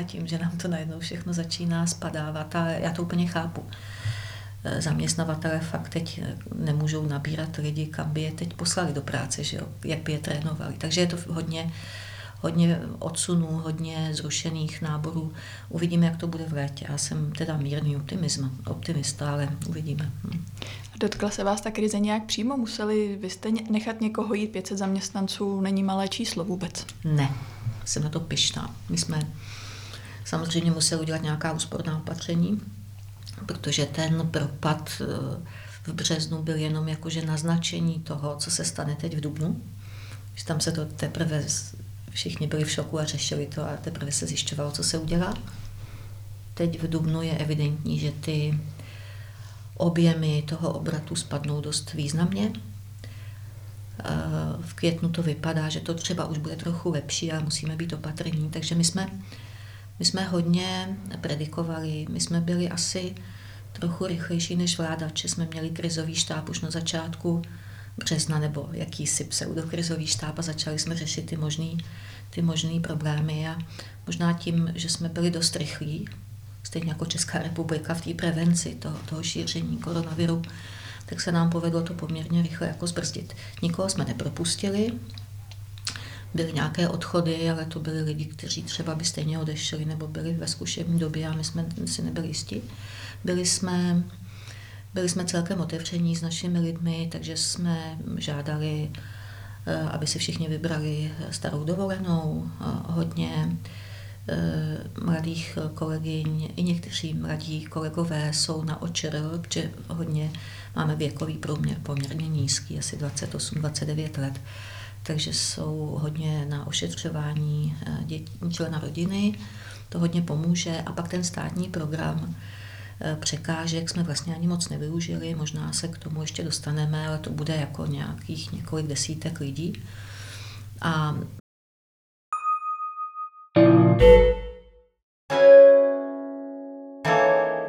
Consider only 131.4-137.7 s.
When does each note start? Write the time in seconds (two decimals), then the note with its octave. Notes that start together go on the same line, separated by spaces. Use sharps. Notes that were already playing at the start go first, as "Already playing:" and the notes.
132.33 D#6
133.56 A#2 C#3 F3 E4 D5
134.00 G#1 F#3 A4 B4
135.30 C#4 E4 F#4 G#4 B4 G#5
137.05 E3 A#3 D#4 G#4 A4 C#5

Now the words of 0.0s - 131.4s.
tím, že nám to najednou všechno začíná spadávat a já to úplně chápu. Eh, zaměstnavatele fakt teď eh, nemůžou nabírat lidi, kam by je teď poslali do práce, že jo? jak by je trénovali. Takže je to hodně hodně odsunů, hodně zrušených náborů. Uvidíme, jak to bude v létě. Já jsem teda mírný optimism, optimista, ale uvidíme. Hm. Dotkla se vás ta krize nějak přímo? Museli vy jste nechat někoho jít? 500 zaměstnanců není malé číslo vůbec. Ne, jsem na to pyšná. My jsme samozřejmě museli udělat nějaká úsporná opatření, protože ten propad eh, v březnu byl jenom jakože naznačení toho, co se stane teď v Dubnu. Že tam se to teprve všichni byli v šoku a řešili to a teprve se zjišťovalo, co se udělá. Teď v Dubnu je evidentní, že ty objemy toho obratu spadnou dost významně. V květnu to vypadá, že to třeba už bude trochu lepší a musíme být opatrní. Takže my jsme, my jsme hodně predikovali, my jsme byli asi trochu rychlejší než vláda, že jsme měli krizový štáb už na začátku března nebo jakýsi pseudokrizový štáb a začali jsme řešit ty možný, ty možný problémy a možná tím, že jsme byli dost rychlí, stejně jako Česká republika v té prevenci toho, toho šíření koronaviru, tak se nám povedlo to poměrně rychle jako zbrzdit. Nikoho jsme nepropustili, byly nějaké odchody, ale to byli lidi, kteří třeba by stejně odešli nebo byli ve zkušební době a my jsme si nebyli jistí. Byli jsme byli jsme celkem otevření s našimi lidmi, takže jsme žádali, eh, aby si všichni vybrali starou dovolenou, hodně eh, mladých kolegyň, i někteří mladí kolegové jsou na očer, protože hodně máme věkový průměr poměrně nízký, asi 28-29 let. takže jsou hodně na ošetřování eh, dětí, člena rodiny, to hodně pomůže. A pak ten státní program eh, překážek jsme vlastně ani moc nevyužili, možná se k tomu ještě dostaneme, ale to bude jako nějakých několik desítek lidí. A,